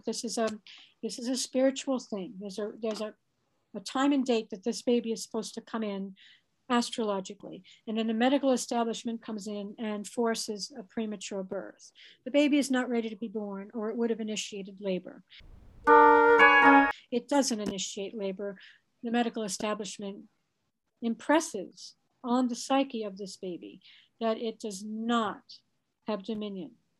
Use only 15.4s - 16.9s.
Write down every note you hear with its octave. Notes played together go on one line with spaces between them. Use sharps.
D4 A#4
B4 C#5 G#5
C#4 A#4 D#5 G#5